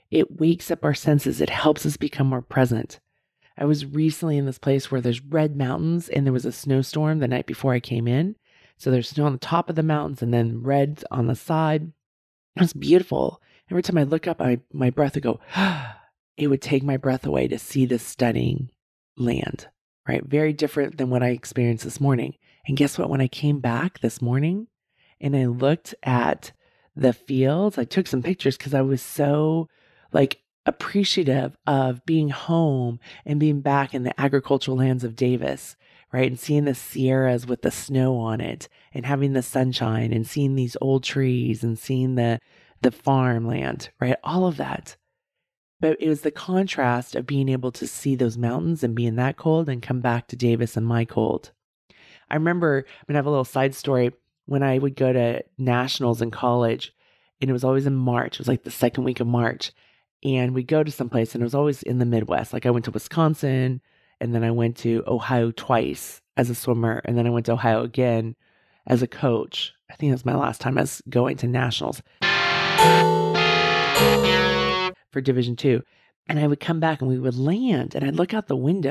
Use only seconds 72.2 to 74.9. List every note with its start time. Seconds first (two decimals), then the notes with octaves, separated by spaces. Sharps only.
72.22 G3 F4
72.78 E2 F#4 A4
73.35 F4 G#4
73.95 C#2 A#4 D5
74.24 F#3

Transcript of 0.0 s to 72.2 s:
It wakes up our senses, it helps us become more present. I was recently in this place where there's red mountains and there was a snowstorm the night before I came in. So there's snow on the top of the mountains and then red on the side. It was beautiful. Every time I look up, I, my breath would go, it would take my breath away to see this stunning land, right? Very different than what I experienced this morning. And guess what? When I came back this morning and I looked at the fields, I took some pictures because I was so like appreciative of being home and being back in the agricultural lands of Davis, right? And seeing the Sierras with the snow on it and having the sunshine and seeing these old trees and seeing the the farmland, right? All of that. But it was the contrast of being able to see those mountains and being that cold and come back to Davis and my cold. I remember, I'm to have a little side story. When I would go to nationals in college, and it was always in March, it was like the second week of March. And we'd go to some place, and it was always in the Midwest. Like I went to Wisconsin, and then I went to Ohio twice as a swimmer, and then I went to Ohio again as a coach. I think that was my last time I was going to nationals